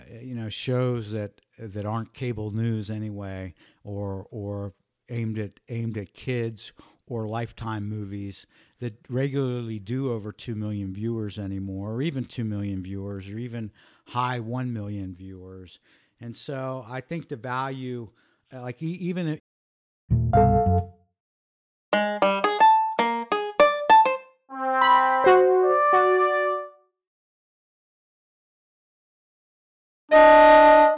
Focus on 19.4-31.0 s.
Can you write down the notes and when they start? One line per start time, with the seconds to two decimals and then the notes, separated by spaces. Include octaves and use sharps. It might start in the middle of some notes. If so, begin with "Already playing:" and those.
20.10 D#2 A#2 A3
20.33 C2 G2 B2 A4 F5
20.66 F#2
21.93 G#3
22.22 G3
22.44 G#4
22.60 A5
22.99 A#3
23.32 G#4
23.60 D5
23.90 A5
24.05 C5
24.52 C4
24.81 B5
25.24 F#4 C5
25.62 D5
25.93 F#4
30.12 D4 D#5